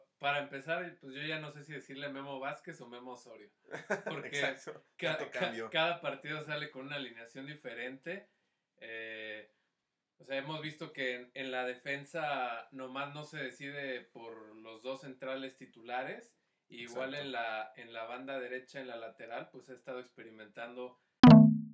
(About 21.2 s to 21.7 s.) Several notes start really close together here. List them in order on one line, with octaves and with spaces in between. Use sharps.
B3 D#3 A3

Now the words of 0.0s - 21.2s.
para empezar, pues yo ya no sé si decirle Memo Vázquez o Memo Osorio. Porque cada partido sale con una alineación diferente eh, o sea, hemos visto que en, la defensa nomás no se decide por los dos centrales titulares. igual en la, en la banda derecha, en la lateral, pues ha estado experimentando